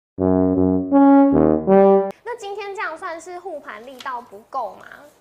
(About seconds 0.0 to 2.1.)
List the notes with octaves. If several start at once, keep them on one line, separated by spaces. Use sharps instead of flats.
F#2
F#2
C#4
D#2
G3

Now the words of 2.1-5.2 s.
那今天这样算是护盘力道不够吗？